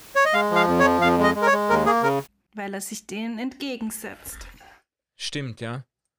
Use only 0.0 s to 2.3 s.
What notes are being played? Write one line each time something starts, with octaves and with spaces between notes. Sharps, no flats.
C#5
D#5
G#3 F5
F3 F5
F2
C#5
F3
F2 F5
G#3 D#5
G#3
A#4
C#5
G#3
D#2 A#4
A#3 G#4
C#3 A#4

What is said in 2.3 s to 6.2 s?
Weil er sich denen entgegensetzt. Stimmt, ja.